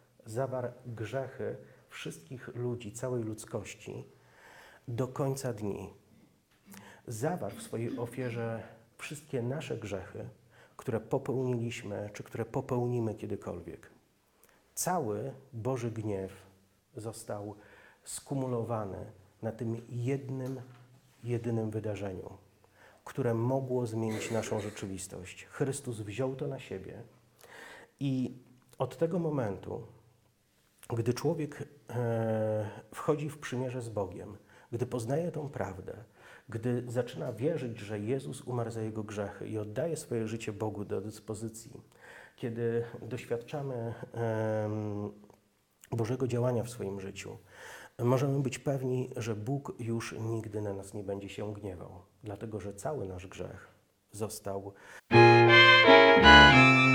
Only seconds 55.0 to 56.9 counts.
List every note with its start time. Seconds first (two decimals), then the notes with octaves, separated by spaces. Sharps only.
55.11 A#2 F4 G#4 G#5
55.47 C5 D5 C6
55.85 C#4 E4 G#4 A#4
56.21 D2 F4 G#5 B5 F#6
56.53 C3 D6 E6